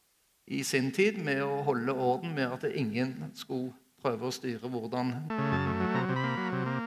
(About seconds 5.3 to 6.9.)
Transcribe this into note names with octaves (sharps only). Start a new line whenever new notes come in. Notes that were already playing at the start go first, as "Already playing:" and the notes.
Already playing: A3
C#3
F#2 A5
A3
F#3
C3 A#5
C3
B5
A#3
F#3
C3
A#3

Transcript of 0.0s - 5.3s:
i sin tid med å holde orden med at ingen skulle prøve å styre hvordan